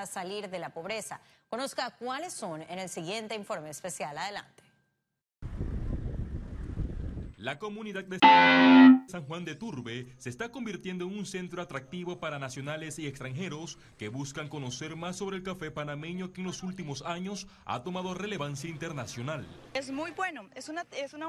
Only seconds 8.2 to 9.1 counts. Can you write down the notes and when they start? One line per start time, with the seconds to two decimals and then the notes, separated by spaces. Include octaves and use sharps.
8.24 C4 A5